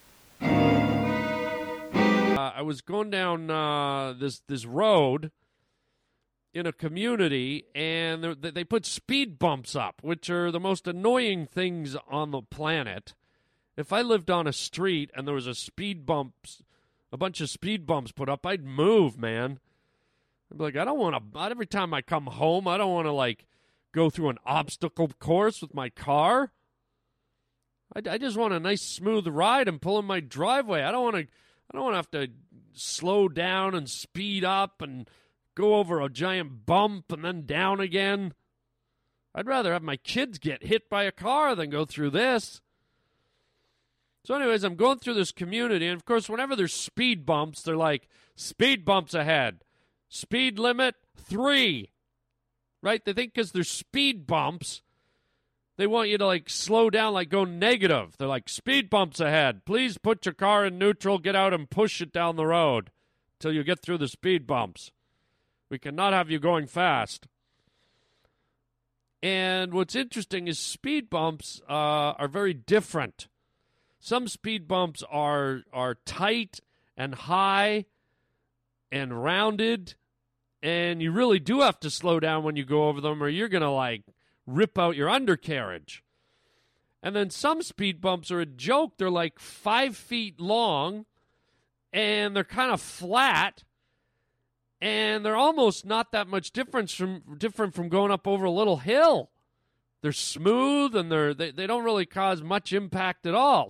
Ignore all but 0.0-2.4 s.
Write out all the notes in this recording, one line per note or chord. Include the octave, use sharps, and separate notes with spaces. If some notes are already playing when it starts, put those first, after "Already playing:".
D2 A2 D#3 B3 C#4 F5
D#4 B4
F#3 G#3 C4 D#4 G4 B4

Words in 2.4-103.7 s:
I was going down uh, this this road in a community, and they put speed bumps up, which are the most annoying things on the planet. If I lived on a street and there was a speed bumps, a bunch of speed bumps put up, I'd move, man. I'd be like, I don't want to. Every time I come home, I don't want to like go through an obstacle course with my car. I, I just want a nice smooth ride and pull in my driveway. I don't want to. I don't want to have to slow down and speed up and go over a giant bump and then down again. I'd rather have my kids get hit by a car than go through this. So, anyways, I'm going through this community, and of course, whenever there's speed bumps, they're like, speed bumps ahead. Speed limit three. Right? They think because there's speed bumps, they want you to like slow down, like go negative. They're like, speed bumps ahead. Please put your car in neutral, get out and push it down the road till you get through the speed bumps. We cannot have you going fast. And what's interesting is speed bumps uh, are very different. Some speed bumps are are tight and high and rounded, and you really do have to slow down when you go over them, or you're gonna like rip out your undercarriage. And then some speed bumps are a joke. They're like five feet long and they're kind of flat and they're almost not that much difference from different from going up over a little hill. They're smooth and they're they, they don't really cause much impact at all.